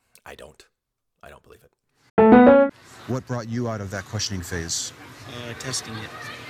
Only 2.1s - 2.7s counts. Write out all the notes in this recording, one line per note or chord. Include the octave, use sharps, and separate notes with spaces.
A3
B3
C#4